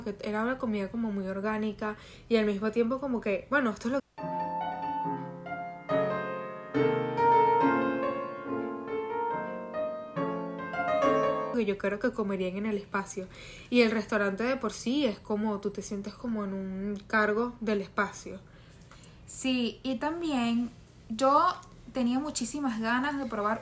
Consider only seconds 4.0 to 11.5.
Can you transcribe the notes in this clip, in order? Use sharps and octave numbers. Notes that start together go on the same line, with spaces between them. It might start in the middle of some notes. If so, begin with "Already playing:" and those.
F3 C4 D#4 A5
A5
F#5
A5
A5
C#3 F3 C4
F5
C#3 F#3 A3 D#5
C5
C3 D#3 A#3 A4
A#4
A4
A#4
A#2 A3 C#4 F4 C5
C5
C#5
A#2 A3 C#4 F4
A4
A#4
A2 F#3 A#3 D#4 C5
D#5
F3 A3 C#4 C#5
C5
F5
D#5
D#3 A3 C4 D#4 C#5
C#5